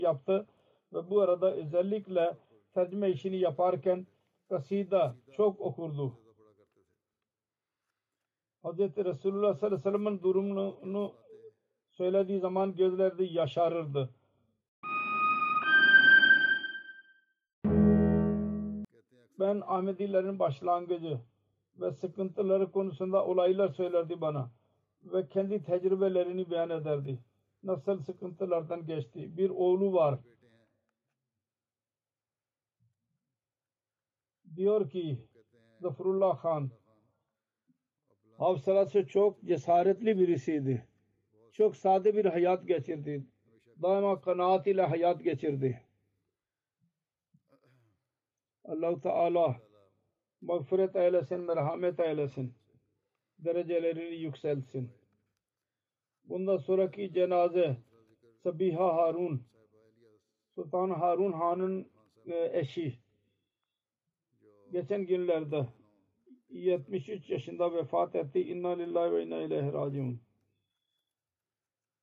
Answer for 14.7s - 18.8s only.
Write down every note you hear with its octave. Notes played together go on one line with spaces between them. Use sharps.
D#6
G6
E2 G#3